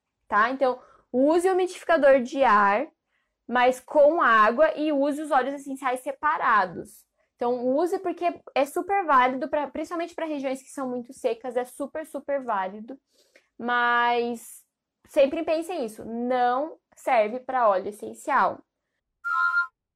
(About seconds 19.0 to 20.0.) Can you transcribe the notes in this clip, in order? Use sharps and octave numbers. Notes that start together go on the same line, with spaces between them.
C6 E6 F6